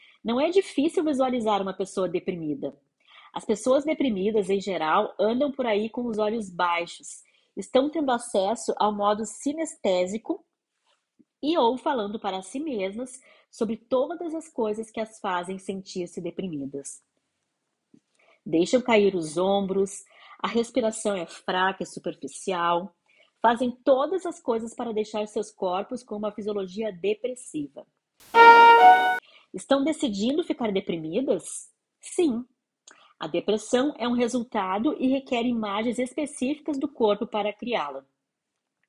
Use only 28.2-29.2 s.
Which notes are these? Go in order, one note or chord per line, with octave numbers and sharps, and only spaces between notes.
A#4
F#5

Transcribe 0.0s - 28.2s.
Não é difícil visualizar uma pessoa deprimida. As pessoas deprimidas, em geral, andam por aí com os olhos baixos, estão tendo acesso ao modo sinestésico e ou falando para si mesmas sobre todas as coisas que as fazem sentir-se deprimidas. Deixam cair os ombros, a respiração é fraca e superficial, fazem todas as coisas para deixar seus corpos com uma fisiologia depressiva.